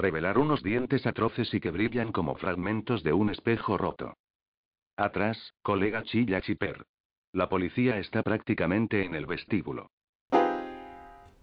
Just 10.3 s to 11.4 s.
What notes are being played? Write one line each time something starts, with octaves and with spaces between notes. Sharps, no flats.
C4 D#4 F4 G4 G#4 B4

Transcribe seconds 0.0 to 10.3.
revelar unos dientes atroces y que brillan como fragmentos de un espejo roto. Atrás, colega chilla Chipper. La policía está prácticamente en el vestíbulo.